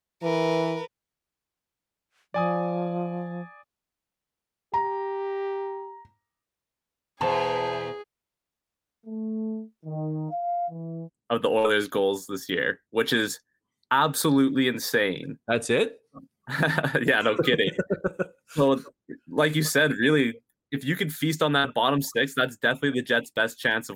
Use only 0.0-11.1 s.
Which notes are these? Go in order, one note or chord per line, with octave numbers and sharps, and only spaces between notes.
E3 A#4 B4
F3 D5 G#5 D#6
G4 A#5
E2 B2 G#4 C5 A5
A3
D#3
F5
E3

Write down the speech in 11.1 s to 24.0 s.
of the Oilers' goals this year, which is absolutely insane. That's it. yeah, no kidding. so, like you said, really, if you could feast on that bottom six, that's definitely the Jets' best chance of